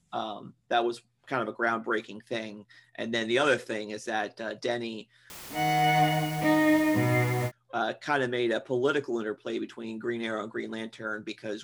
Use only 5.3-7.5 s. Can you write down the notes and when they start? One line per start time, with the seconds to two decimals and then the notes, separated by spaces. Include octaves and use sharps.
5.52 D#3 F#5
6.42 D#4
6.95 B2